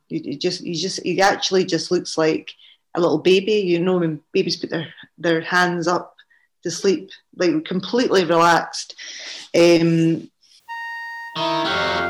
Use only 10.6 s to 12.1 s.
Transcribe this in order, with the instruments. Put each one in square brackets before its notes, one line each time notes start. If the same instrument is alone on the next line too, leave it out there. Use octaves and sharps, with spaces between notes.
[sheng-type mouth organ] A#5
[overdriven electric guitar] D#3 [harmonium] E4
[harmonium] F2 F5 [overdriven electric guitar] F#3 A3 [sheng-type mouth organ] G4 F#5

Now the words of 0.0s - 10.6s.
He, just, he just, he actually just looks like a little baby. You know, when babies put their their hands up to sleep, like completely relaxed. Um,